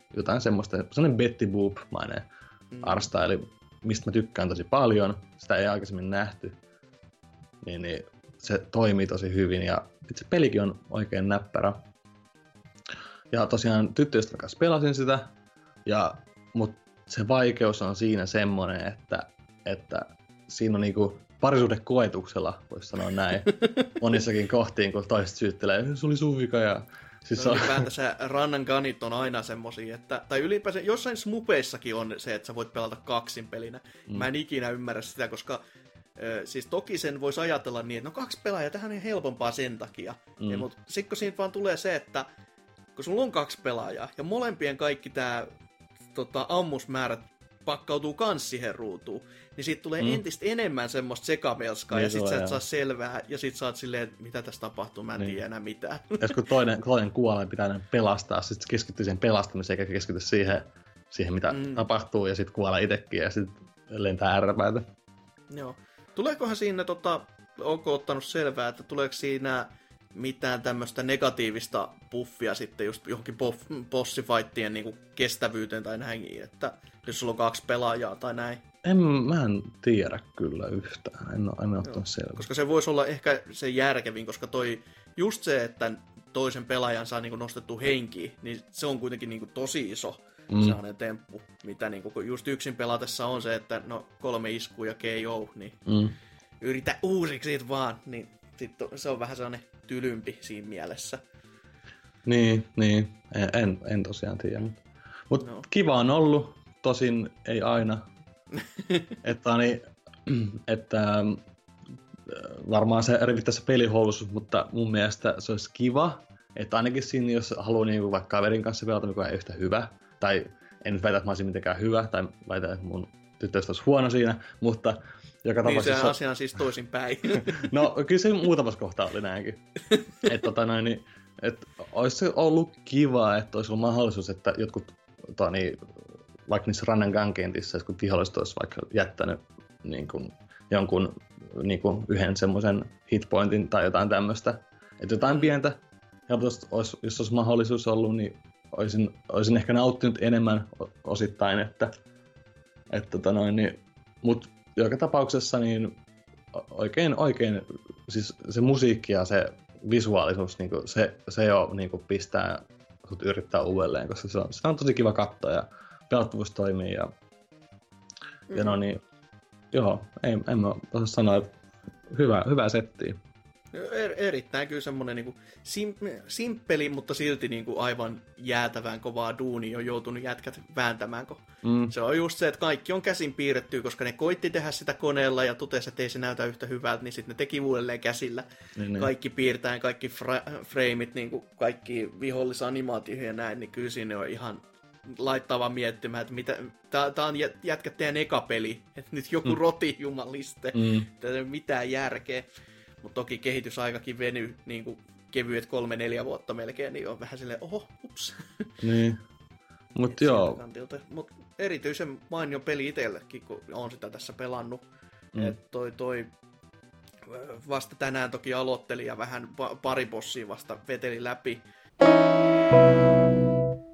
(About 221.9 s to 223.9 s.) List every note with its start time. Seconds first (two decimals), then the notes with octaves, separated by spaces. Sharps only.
222.01 E3 C#4 D#4 E4
222.71 B1 C3 B4 E5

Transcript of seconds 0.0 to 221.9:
jotain semmoista, semmoinen Betty Boop-mainen mm. artstyle, mistä mä tykkään tosi paljon. Sitä ei aikaisemmin nähty. Niin, niin se toimii tosi hyvin ja itse pelikin on oikein näppärä. Ja tosiaan tyttöystävän kanssa pelasin sitä, ja, mutta se vaikeus on siinä semmoinen, että, että siinä on niinku parisuhdekoetuksella, voisi sanoa näin, monissakin kohtiin, kun toiset syyttelee, se oli sun vika ja Siis no, on... ylipäätänsä rannan ganit on aina semmosia, että, tai ylipäänsä jossain smupeissakin on se, että sä voit pelata kaksin pelinä. Mm. Mä en ikinä ymmärrä sitä, koska siis toki sen voisi ajatella niin, että no kaksi pelaajaa, tähän on helpompaa sen takia. Mm. Ja, mutta sitten kun siinä vaan tulee se, että kun sulla on kaksi pelaajaa ja molempien kaikki tämä tota, ammusmäärät pakkautuu kans siihen ruutuun, niin siitä tulee mm. entistä enemmän semmoista sekavelskaa, niin ja sit sä et saa selvää, ja sit sä oot silleen, mitä tässä tapahtuu, mä en niin. tiedä enää mitään. Ja kun toinen, toinen kuolee, pitää pelastaa, sit keskittyy siihen pelastamiseen, eikä keskity siihen, siihen mitä mm. tapahtuu, ja sit kuolee itsekin, ja sit lentää ärräpäitä. Joo. Tuleekohan siinä, tota, onko ottanut selvää, että tuleeko siinä mitään tämmöistä negatiivista buffia sitten just johonkin bossifightien niin kestävyyteen tai näin, että jos sulla on kaksi pelaajaa tai näin. En, mä en tiedä kyllä yhtään, en, en ottanut selvä. Koska se voisi olla ehkä se järkevin, koska toi just se, että toisen pelaajan saa niin nostettu henki, niin se on kuitenkin niin tosi iso mm. sellainen temppu, mitä niin kuin just yksin pelatessa on se, että no kolme iskua ja KO, niin mm. yritä uusiksi siitä vaan, niin sit se on vähän sellainen tylympi siinä mielessä. Niin, niin. En, en tosiaan tiedä. Mutta no. kiva on ollut, tosin ei aina. että, niin, että ähm, varmaan se rivittäisi pelihousu, mutta mun mielestä se olisi kiva, että ainakin siinä, jos haluaa niin vaikka kaverin kanssa pelata, mikä ei yhtä hyvä, tai en nyt väitä, että mä olisin mitenkään hyvä, tai väitä, että mun tyttöystä olisi huono siinä, mutta joka niin tapauksessa... se asia on siis toisin päin. no, kyllä se muutamassa kohtaa oli näinkin. että tota noin, niin, et olisi se ollut kiva, että olisi ollut mahdollisuus, että jotkut tota, niin, vaikka niissä rannan gankentissä, kun viholliset olisi vaikka jättänyt niin kuin, jonkun niin kuin, yhden semmoisen hitpointin tai jotain tämmöistä. Että jotain pientä helpotusta, olisi, jos olisi mahdollisuus ollut, niin olisin, olisin ehkä nauttinut enemmän osittain, että, että tota noin, niin, mutta joka tapauksessa niin oikein, oikein, siis se musiikki ja se visuaalisuus, niin kuin, se, se jo niin kuin pistää sut yrittää uudelleen, koska se on, se on tosi kiva katsoa ja pelattavuus toimii ja, mm. ja no niin, joo, ei, en mä osaa sanoa, että hyvä, hyvä setti. Er, erittäin kyllä semmoinen niin sim, simppeli, mutta silti niin kuin aivan jäätävään kovaa duuni on joutunut jätkät vääntämään. Kun mm. Se on just se, että kaikki on käsin piirretty, koska ne koitti tehdä sitä koneella ja totesi, että ei se näytä yhtä hyvältä, niin sitten ne teki uudelleen käsillä. Niin, niin. Kaikki piirtäen, kaikki fra- frameit, niin kuin kaikki vihollisanimaatioihin ja näin, niin kyllä siinä on ihan laittava miettimään, että mitä, tää, tää on jätkät teidän eka peli, että nyt joku mm. roti jumaliste, mm. mitään järkeä. Mutta toki kehitysaikakin veny niin kuin kevyet kolme-neljä vuotta melkein, niin on vähän silleen, oho, ups. Niin. Mutta joo. Mut erityisen mainio peli itsellekin, kun on sitä tässä pelannut. Mm. Et toi, toi vasta tänään toki aloittelin ja vähän pari bossia vasta veteli läpi.